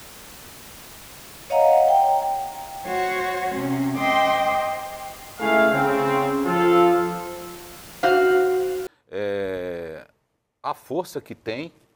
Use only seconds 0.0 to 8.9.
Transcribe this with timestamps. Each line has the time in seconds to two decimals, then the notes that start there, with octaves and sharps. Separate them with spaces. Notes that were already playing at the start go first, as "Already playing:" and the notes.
1.50 C#5 D#5 F5 F#5 A#5
1.88 G5
2.85 F#4 C5 C#5
3.51 C3 C#4
3.96 C5 D#5 G5 C6 D6
5.40 C#2 A3 E4 G#4 F5
5.71 C#3 C4
6.45 F3 F4 A4
8.03 F#4 C5 F5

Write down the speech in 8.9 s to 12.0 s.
é, a força que tem